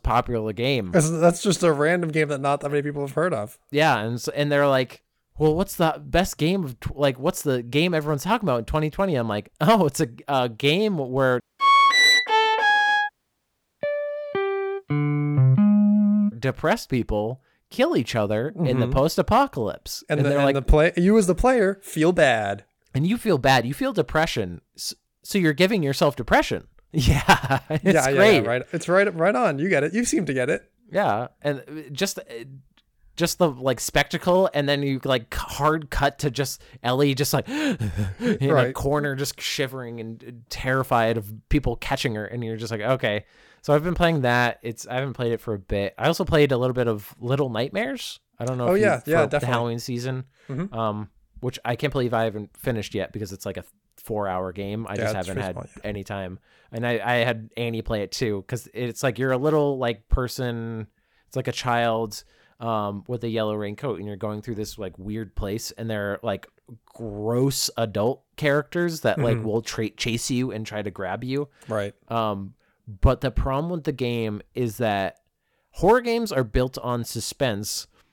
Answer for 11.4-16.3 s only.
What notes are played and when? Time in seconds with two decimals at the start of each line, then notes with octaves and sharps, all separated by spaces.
11.62 C#6
11.93 B6
12.29 A4
12.61 G#5
13.83 D5
14.35 G4
14.90 D3
15.37 C3
15.58 G#3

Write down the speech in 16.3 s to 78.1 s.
depressed people kill each other in the mm-hmm. post-apocalypse." And, And, the, they're and like, the play, you as the player feel bad. "And you feel bad, you feel depression, so you're giving yourself depression." Yeah, it's yeah, great. yeah, right. It's right, right on. You get it. You seem to get it. Yeah, and just just the like spectacle, and then you like hard cut to just Ellie just like in a corner, just shivering and uh, terrified of people catching her, and you're just like, okay. So I've been playing that. It's I haven't played it for a bit. I also played a little bit of Little Nightmares. I don't know. Oh, yeah, yeah, The definitely. Mm-hmm. Halloween season, um, which I can't believe I haven't finished yet because it's like a four-hour game. I just it's haven't had small, yeah. any time, and I I had Annie play it too because it's like you're a little like person it's like a child um, with a yellow raincoat, and you're going through this like weird place, and they're like gross adult characters that like will tra- chase you and try to grab you. Right. Um, but the problem with the game is that horror games are built on suspense,